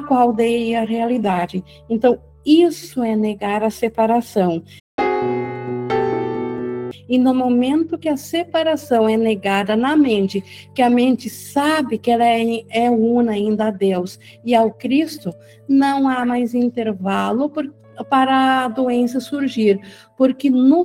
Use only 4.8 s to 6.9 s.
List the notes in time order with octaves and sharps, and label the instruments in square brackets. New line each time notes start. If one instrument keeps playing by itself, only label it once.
[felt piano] C4 [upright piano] F#4 G#4
[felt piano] B2
B2
B2
[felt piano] B2 [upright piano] G4 A4
[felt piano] E4
B2
B2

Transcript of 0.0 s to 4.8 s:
qual dei a realidade. Então, isso é negar a separação.